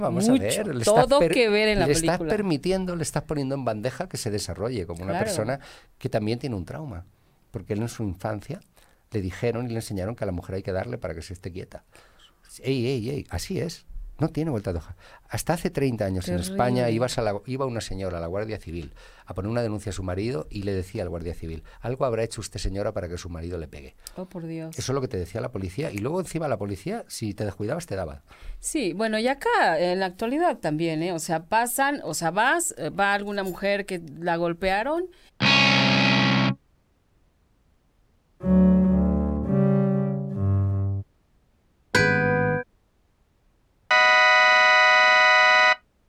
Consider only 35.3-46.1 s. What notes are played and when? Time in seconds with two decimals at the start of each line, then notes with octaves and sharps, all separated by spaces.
35.42 C2 C#4
38.43 D2 F#3
38.89 D2
39.46 C#3 G3
40.32 G2
41.95 G#1 G2 B3 B4 G6 G#6 D7
43.91 D#5 F#5 B5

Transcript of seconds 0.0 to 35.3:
Vamos a ver. Le todo que ver en la película. Le estás permitiendo, le estás poniendo en bandeja que se desarrolle como una persona que también tiene un trauma. Porque él en su infancia le dijeron y le enseñaron que a la mujer hay que darle para que se esté quieta. Ey, ey, ey, así es. No tiene vuelta de hoja. Hasta hace 30 años en España ibas a la, iba una señora a la Guardia Civil a poner una denuncia a su marido y le decía al Guardia Civil, algo habrá hecho usted señora para que su marido le pegue. Oh, por Dios. Eso es lo que te decía la policía y luego encima la policía, si te descuidabas, te daba. Sí, bueno, y acá en la actualidad también, ¿eh? O sea, pasan, o sea, vas, eh, va alguna mujer que la golpearon